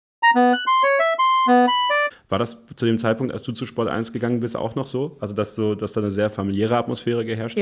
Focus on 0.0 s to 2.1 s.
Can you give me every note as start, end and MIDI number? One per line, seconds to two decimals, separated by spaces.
0.23 0.31 82
0.35 0.53 59
0.53 0.64 90
0.67 0.83 84
0.83 0.99 73
0.99 1.14 76
1.19 1.47 84
1.47 1.66 59
1.68 1.90 83
1.90 2.06 74